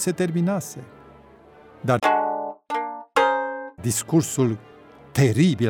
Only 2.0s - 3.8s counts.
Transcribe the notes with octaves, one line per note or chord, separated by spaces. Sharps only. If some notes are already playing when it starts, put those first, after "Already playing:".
D3 G#3 F#4
A#3 D4
C#4 G#4 A#4 C5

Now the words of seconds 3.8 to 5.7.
discursul teribil